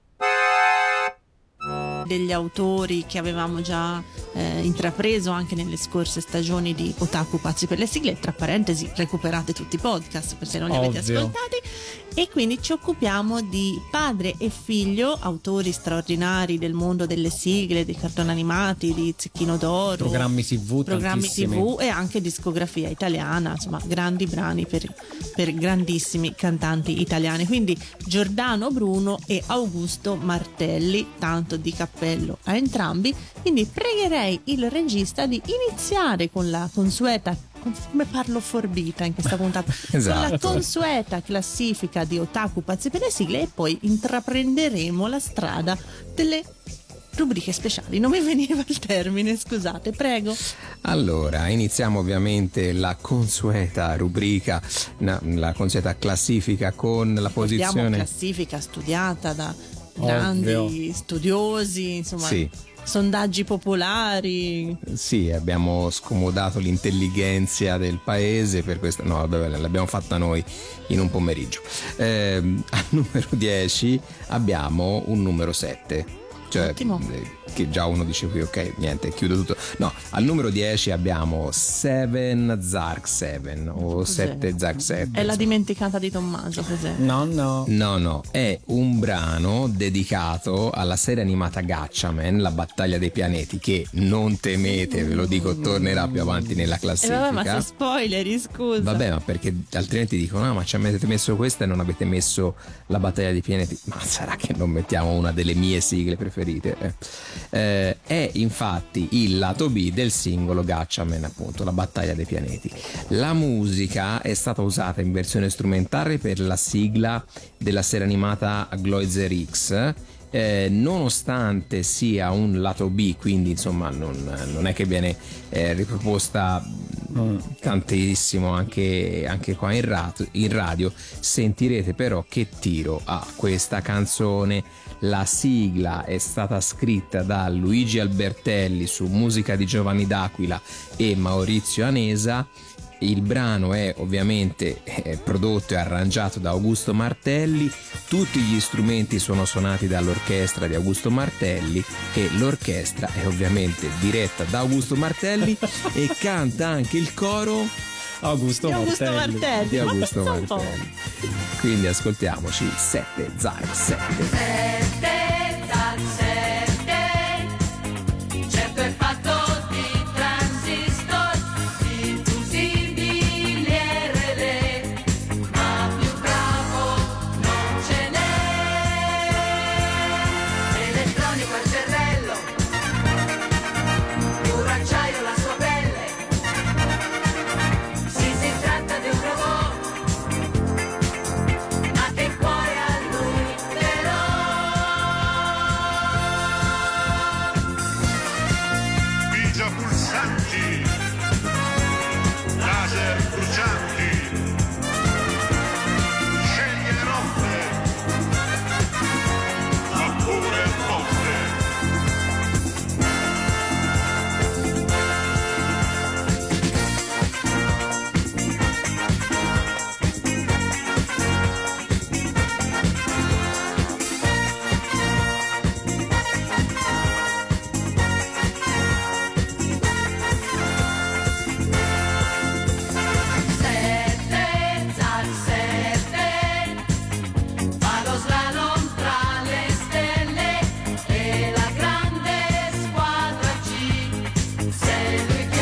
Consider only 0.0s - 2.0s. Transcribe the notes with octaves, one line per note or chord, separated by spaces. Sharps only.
G#4 C5 F#5 A5 D#6 E6
D2 E6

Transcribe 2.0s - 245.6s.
degli autori che avevamo già eh, intrapreso anche nelle scorse stagioni di Otaku Pazzi per le sigle, tra parentesi recuperate tutti i podcast per se non li Ovvio. avete ascoltati e quindi ci occupiamo di padre e figlio, autori straordinari del mondo delle sigle, dei cartoni animati, di Zecchino d'Oro, programmi tv, programmi tv e anche discografia italiana, insomma grandi brani per, per grandissimi cantanti italiani. Quindi Giordano Bruno e Augusto Martelli, tanto di cappello a entrambi. Quindi pregherei il regista di iniziare con la consueta come parlo forbita in questa puntata esatto. con la esatto. consueta classifica di Otaku pazzi per le sigle e poi intraprenderemo la strada delle rubriche speciali. Non mi veniva il termine, scusate, prego. Allora, iniziamo ovviamente la consueta rubrica, no, la consueta classifica con la posizione. Abbiamo classifica studiata da grandi Ovvio. studiosi, insomma. Sì sondaggi popolari. Sì, abbiamo scomodato l'intelligenza del paese per questo. No, vabbè, l'abbiamo fatta noi in un pomeriggio. Eh, al numero 10 abbiamo un numero 7. Cioè, Ottimo. Che già uno dice qui ok niente chiudo tutto. No al numero 10 abbiamo 7 Zark 7 o 7 Zark 7 è la dimenticata di Tommaso cos'è? no no. No no è un brano dedicato alla serie animata Gatchaman la battaglia dei pianeti che non temete ve lo dico tornerà più avanti nella classifica eh vabbè ma sei spoileri scusa. Vabbè ma perché altrimenti dicono ah ma ci avete messo questa e non avete messo la battaglia dei pianeti. Ma sarà che non mettiamo una delle mie sigle preferite eh eh, è infatti il lato B del singolo Gatchaman, appunto, la battaglia dei pianeti. La musica è stata usata in versione strumentale per la sigla della serie animata Gloizer X. Eh, nonostante sia un lato B, quindi insomma non, non è che viene eh, riproposta mm, tantissimo anche, anche qua in radio, in radio, sentirete però che tiro ha questa canzone la sigla è stata scritta da Luigi Albertelli su musica di Giovanni D'Aquila e Maurizio Anesa. Il brano è ovviamente eh, prodotto e arrangiato da Augusto Martelli, tutti gli strumenti sono suonati dall'orchestra di Augusto Martelli e l'orchestra è ovviamente diretta da Augusto Martelli e canta anche il coro Augusto, Augusto Martelli. Martelli. Di Augusto Martelli. Quindi ascoltiamoci 7 Zark 7. 7